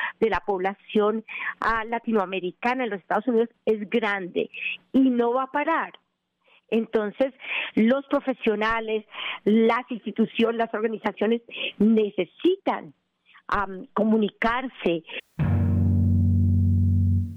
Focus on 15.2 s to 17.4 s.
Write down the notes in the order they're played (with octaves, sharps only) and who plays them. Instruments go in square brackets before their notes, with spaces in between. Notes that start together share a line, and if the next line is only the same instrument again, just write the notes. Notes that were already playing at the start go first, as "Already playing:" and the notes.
[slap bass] F#2 A#2 D3 E3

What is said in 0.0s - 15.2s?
de la población ah, latinoamericana en los Estados Unidos es grande y no va a parar. Entonces, los profesionales, las instituciones, las organizaciones necesitan comunicarse